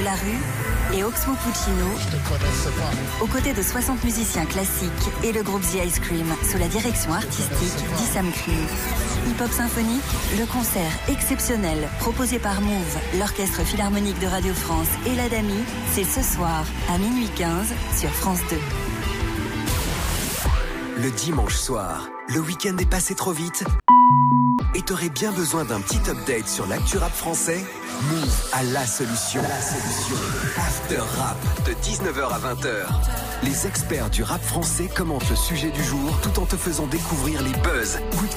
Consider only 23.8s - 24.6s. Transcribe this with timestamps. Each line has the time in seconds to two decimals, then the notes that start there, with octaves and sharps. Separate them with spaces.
23.88 B3 B5
24.10 C#3
24.32 B3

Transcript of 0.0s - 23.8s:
la rue, et Oxmo Puccino, aux côtés de 60 musiciens classiques et le groupe The Ice Cream, sous la direction artistique d'Issam Cream. Hip Hop Symphonique, le concert exceptionnel proposé par Move, l'Orchestre Philharmonique de Radio France et l'Adami, c'est ce soir à minuit 15 sur France 2. Le dimanche soir, le week-end est passé trop vite